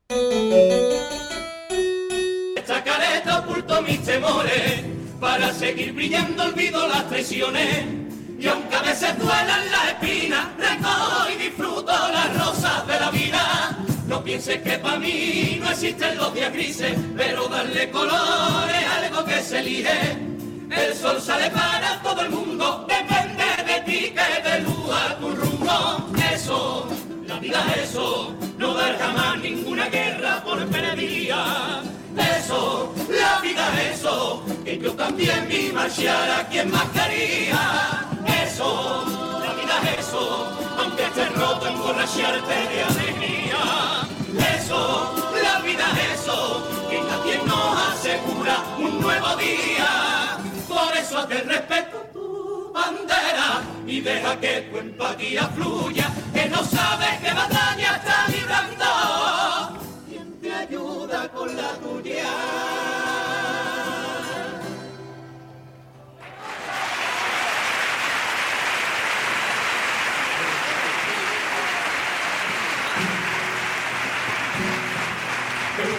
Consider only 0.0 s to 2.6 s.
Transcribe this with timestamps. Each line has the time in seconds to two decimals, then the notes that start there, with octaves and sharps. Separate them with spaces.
0.10 B3
0.31 A3
0.51 F#3
0.70 B3
0.90 D4
1.10 D4
1.30 E4
1.70 F#4
2.10 F#4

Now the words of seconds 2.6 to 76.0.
esta careta oculto mi se more, para seguir brillando olvido las traiciones. Y aunque a veces duelan las espinas, recojo y disfruto las rosas de la vida. No pienses que para mí no existen los días grises, pero darle color es algo que se elige. El sol sale para todo el mundo, depende de ti que de luz a tu rumbo. Eso, la vida es eso, no dar jamás ninguna guerra por perdida. Eso, la vida es eso, que yo también vi marchar a quien más quería. Eso, la vida es eso, aunque estés roto emborracharte de alegría. Eso, la vida es eso, que nadie nos asegura un nuevo día. Por eso hazte respeto tu bandera y deja que tu empatía fluya, que no sabes qué batalla está librando. ¿Quién te ayuda con la tuya? Pero